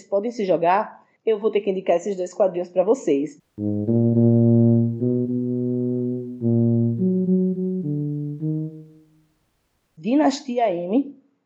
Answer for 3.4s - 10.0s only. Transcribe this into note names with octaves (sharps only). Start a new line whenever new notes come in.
G#2
A#2
A#2
B2
B2
A#2
F#3
F#3
F#3
D3
D#3